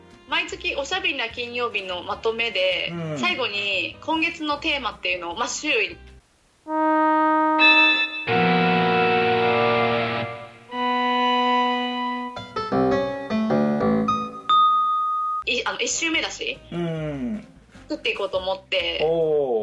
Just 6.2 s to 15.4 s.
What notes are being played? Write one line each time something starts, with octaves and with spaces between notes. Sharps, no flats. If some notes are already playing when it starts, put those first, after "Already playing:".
D#4
E6 A6
A#2 F3 B3 E4 F#4 A#4
D5 F5
B3 B5
F5
A4
C2
C#4
A3
D2
A1
D#6
D#6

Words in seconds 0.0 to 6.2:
毎月おしゃべりな金曜日のまとめで、うん、最後に今月のテーマっていうのを、まあ、週い